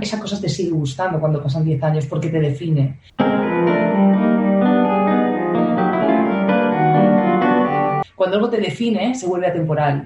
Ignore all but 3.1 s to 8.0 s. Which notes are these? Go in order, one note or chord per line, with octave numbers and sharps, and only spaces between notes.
G#3 C4 A#4
F3 B4
A3 D4 A#4
G3
A#3 D#4
G3
B3 D4
G3 G#4
B3 D#4
F3
A#3 D#4
F#3 G4
E4
A3 C#4
F4
G3 A#4
A#3 D4 B4
D#3 F#4
G3 A#3 D4
F#3 F4
B3 D4 F#4
D3 G4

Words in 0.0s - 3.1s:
esa cosa te sigue gustando cuando pasan 10 años porque te define.